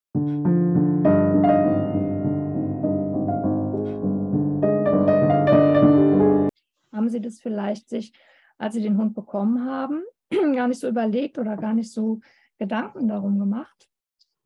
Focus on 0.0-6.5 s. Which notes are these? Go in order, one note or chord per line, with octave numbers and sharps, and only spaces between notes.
D3
F3
D3
G2 D#5
G2
F5
D#5
G#1
G2
D3
G#1
G2 D#5
G#1
F5
G#1
G#3
G1
D3
G#3 D#5
D5
G1
D#5
D3
F5
D5
D3 D#5
D5
D3
G4
G1
G#4